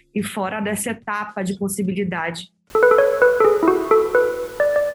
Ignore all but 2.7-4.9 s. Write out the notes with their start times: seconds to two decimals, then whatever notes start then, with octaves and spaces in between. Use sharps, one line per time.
2.75 A4
2.83 B4
2.91 A4
2.98 C#5
3.22 B4
3.40 A4
3.45 G#4
3.63 E4
3.68 F#4
3.91 A4
4.15 B4
4.60 D5
4.76 D5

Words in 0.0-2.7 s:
e fora dessa etapa de possibilidade